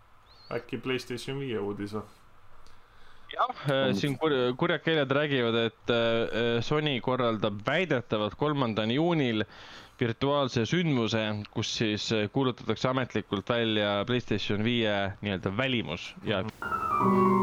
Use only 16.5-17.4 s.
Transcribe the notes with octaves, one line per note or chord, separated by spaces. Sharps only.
F6
E6
D#6
D6
B2 G3 B5 C#6
C#6
A#5 C6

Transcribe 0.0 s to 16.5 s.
äkki Playstation viie uudis või? jah, siin kur- kurjad keeled räägivad, et äh, Sony korraldab väidetavalt kolmandal juunil virtuaalse sündmuse, kus siis äh, kuulutatakse ametlikult välja Playstation viie nii-öelda välimus ja Mhm.